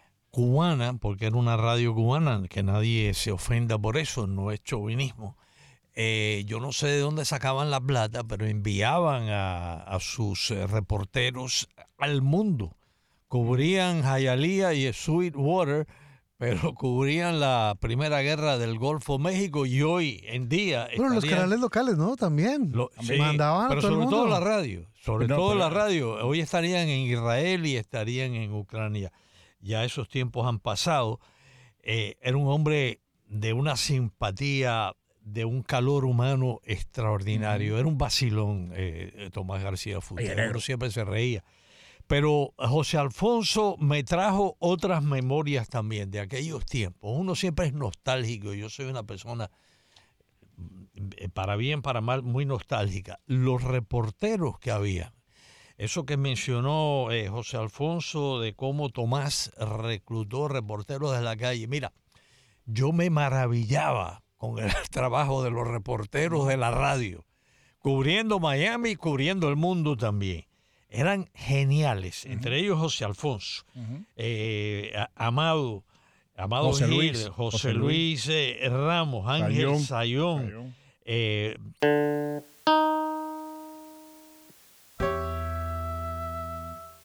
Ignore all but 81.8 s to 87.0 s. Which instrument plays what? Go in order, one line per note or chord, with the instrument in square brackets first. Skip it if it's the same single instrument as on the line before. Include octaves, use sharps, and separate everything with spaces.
[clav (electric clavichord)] D3
D#4
[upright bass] E2 [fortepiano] G4 C#5 [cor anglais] E5